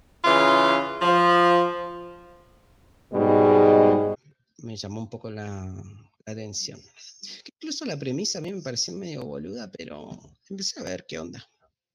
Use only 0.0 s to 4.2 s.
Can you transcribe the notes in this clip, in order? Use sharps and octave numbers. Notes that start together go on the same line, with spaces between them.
C#3 E3 F4
F3
G#2 B2 G3 G#3